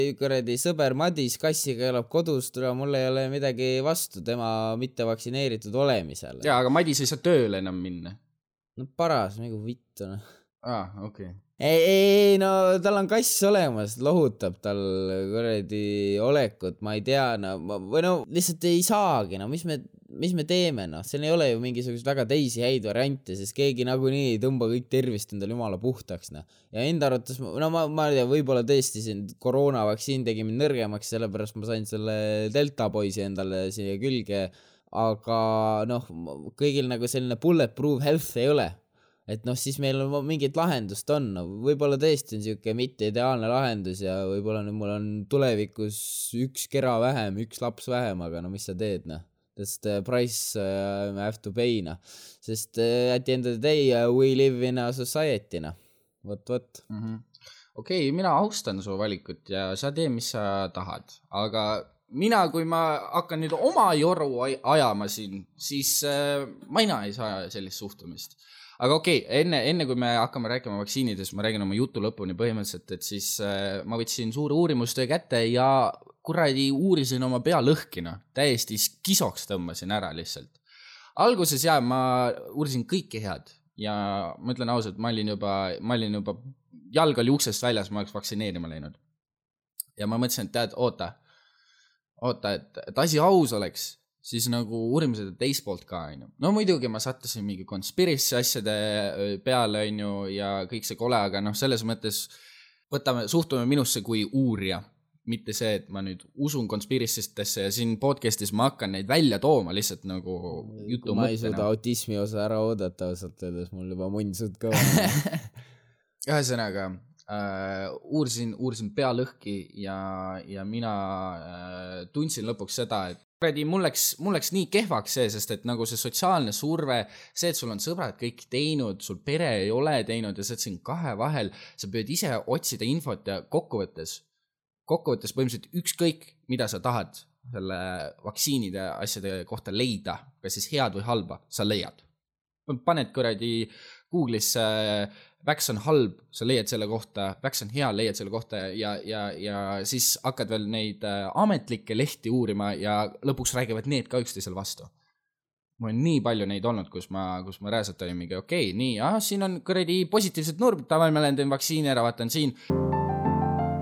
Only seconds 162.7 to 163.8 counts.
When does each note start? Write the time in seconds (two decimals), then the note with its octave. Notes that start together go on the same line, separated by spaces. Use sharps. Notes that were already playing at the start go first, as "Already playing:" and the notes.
Already playing: F2 D3 G3 C4
162.92 A5
163.09 G5
163.25 F2 D3 A3 A5
163.42 G5
163.59 F5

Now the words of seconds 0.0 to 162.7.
kuradi sõber Madis kassiga elab kodus, tule mul ei ole midagi vastu tema mitte vaktsineeritud olemisele. jaa, aga Madis ei saa tööle enam minna. no paras, nagu vittu noh. aa, okei. ei, ei, ei no tal on kass olemas, lohutab tal kuradi olekut, ma ei tea, no ma- või no lihtsalt ei saagi, no mis me, mis me teeme, noh, siin ei ole ju mingisuguseid väga teisi häid variante, sest keegi nagunii ei tõmba kõik tervist endale jumala puhtaks, noh. ja enda arvates, no ma, ma ei tea, võib-olla tõesti siin koroonavaktsiin tegi mind nõrgemaks, sellepärast ma sain selle delta poisi endale siia külge, aga noh, kõigil nagu selline bulletproof health ei ole et noh, siis meil on mingit lahendust on võib-olla tõesti on niisugune mitte ideaalne lahendus ja võib-olla nüüd mul on tulevikus üks kera vähem, üks laps vähem, aga no mis sa teed noh, that's the price I have to pay noh, sest uh, at the end of the day we live in a society noh, vot, vot. Mhm. okei, mina austan su valikut ja sa tee, mis sa tahad, aga mina, kui ma hakkan nüüd oma joru aj- ajama siin, siis äh, mina ei saa sellist suhtumist. Aga okei okay,, enne, enne kui me hakkame rääkima vaktsiinidest, ma räägin oma jutu lõpuni põhimõtteliselt, et siis äh, ma võtsin suure uurimustöö kätte ja kuradi uurisin oma pea lõhki, noh, täiesti skisoks tõmbasin ära lihtsalt. alguses jaa, ma uurisin kõike head ja ma ütlen ausalt, ma olin juba, ma olin juba, jalg oli uksest väljas, ma oleks vaktsineerima läinud. ja ma mõtlesin, et tead, oota, oota, et, et asi aus oleks, siis nagu uurime seda teist poolt ka, onju. no muidugi ma sattusin mingi conspiracy asjade öö, peale, onju, ja kõik see kole, aga noh, selles mõttes võtame, suhtume minusse kui uurija, mitte see, et ma nüüd usun conspiracy tesse ja siin podcast'is ma hakkan neid välja tooma lihtsalt nagu jutu ma ei suuda mõttena. autismi osa ära oodata ausalt öeldes, mul juba munnsud kõva. ühesõnaga äh, uurisin, uurisin pea lõhki ja, ja mina äh, tundsin lõpuks seda, et kuradi, mul läks, mul läks nii kehvaks see, sest et nagu see sotsiaalne surve, see, et sul on sõbrad kõik teinud, sul pere ei ole teinud ja sa oled siin kahe vahel, sa püüad ise otsida infot ja kokkuvõttes, kokkuvõttes põhimõtteliselt ükskõik, mida sa tahad selle vaktsiinide asjade kohta leida, kas siis head või halba, sa leiad. paned kuradi Google'isse Vax on halb, sa leiad selle kohta, Vax on hea, leiad selle kohta ja, ja, ja siis hakkad veel neid äh, ametlikke lehti uurima ja lõpuks räägivad need ka üksteisele vastu mul on nii palju neid olnud, kus ma, kus ma reaalselt olin mingi okei okay,, nii, ah, siin on kuradi positiivsed numbrid, davai, ma lähen teen vaktsiini ära, vaatan siin,